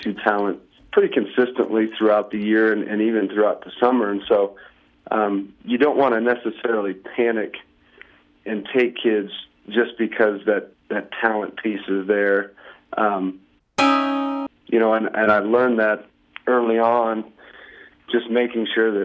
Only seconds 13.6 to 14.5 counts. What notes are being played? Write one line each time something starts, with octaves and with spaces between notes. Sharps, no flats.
C#4 D#4 E5 G5 G#5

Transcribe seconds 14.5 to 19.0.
you know, and, and I learned that early on, just making sure